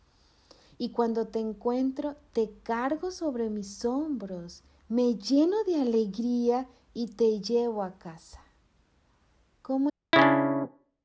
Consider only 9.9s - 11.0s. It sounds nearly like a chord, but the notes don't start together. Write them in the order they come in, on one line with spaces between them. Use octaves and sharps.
E4 C#3 C#4 D4